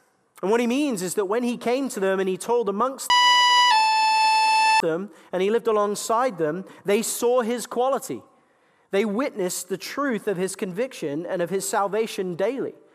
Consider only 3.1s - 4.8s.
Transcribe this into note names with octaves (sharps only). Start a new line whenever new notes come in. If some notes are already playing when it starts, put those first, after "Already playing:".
Already playing: B5
A5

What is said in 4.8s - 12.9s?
them and he lived alongside them, they saw his quality. They witnessed the truth of his conviction and of his salvation daily